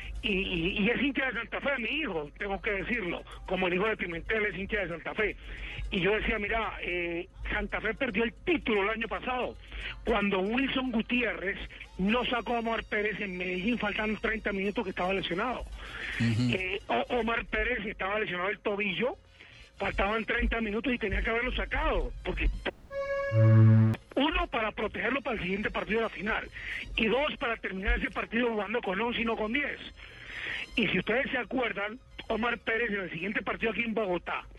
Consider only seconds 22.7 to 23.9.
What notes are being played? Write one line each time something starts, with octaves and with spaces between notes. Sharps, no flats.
C#5
A2